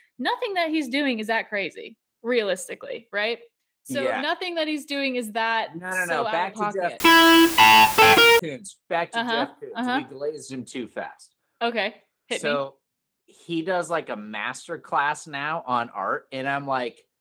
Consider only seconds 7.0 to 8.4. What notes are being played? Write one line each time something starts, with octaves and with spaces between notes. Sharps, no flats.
E4
A5 B5
A4 G5
A#4